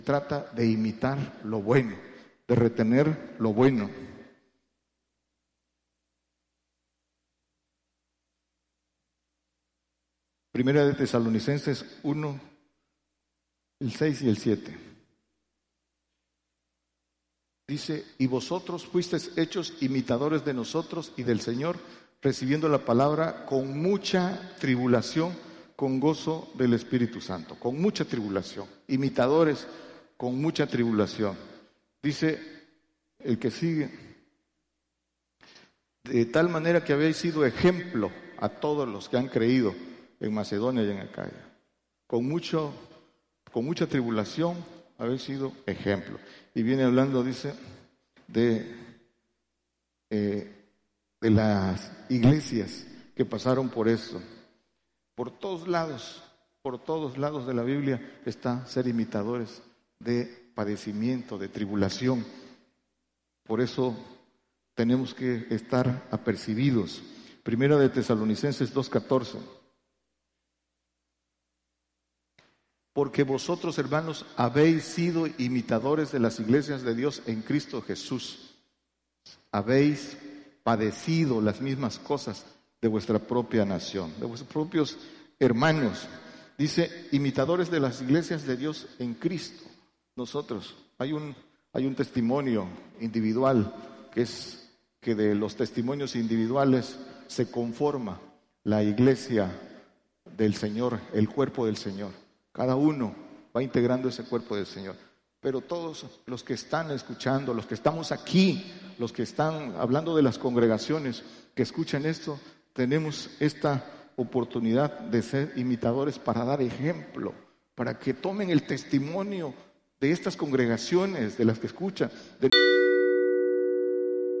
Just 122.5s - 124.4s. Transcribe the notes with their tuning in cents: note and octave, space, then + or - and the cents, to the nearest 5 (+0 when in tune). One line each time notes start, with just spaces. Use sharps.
D4 +25 F#4 +0 B4 -25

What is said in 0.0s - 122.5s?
trata de imitar lo bueno de retener lo bueno. Primera de Tesalonicenses 1, el 6 y el 7. Dice, y vosotros fuisteis hechos imitadores de nosotros y del Señor, recibiendo la palabra con mucha tribulación, con gozo del Espíritu Santo, con mucha tribulación, imitadores con mucha tribulación. Dice el que sigue, de tal manera que habéis sido ejemplo a todos los que han creído en Macedonia y en Acaya. Con, mucho, con mucha tribulación habéis sido ejemplo. Y viene hablando, dice, de, eh, de las iglesias que pasaron por eso. Por todos lados, por todos lados de la Biblia está ser imitadores de padecimiento, de tribulación. Por eso tenemos que estar apercibidos. Primera de Tesalonicenses 2.14. Porque vosotros, hermanos, habéis sido imitadores de las iglesias de Dios en Cristo Jesús. Habéis padecido las mismas cosas de vuestra propia nación, de vuestros propios hermanos. Dice, imitadores de las iglesias de Dios en Cristo. Nosotros, hay un, hay un testimonio individual que es que de los testimonios individuales se conforma la iglesia del Señor, el cuerpo del Señor. Cada uno va integrando ese cuerpo del Señor. Pero todos los que están escuchando, los que estamos aquí, los que están hablando de las congregaciones que escuchan esto, tenemos esta oportunidad de ser imitadores para dar ejemplo, para que tomen el testimonio de estas congregaciones, de las que escuchan, de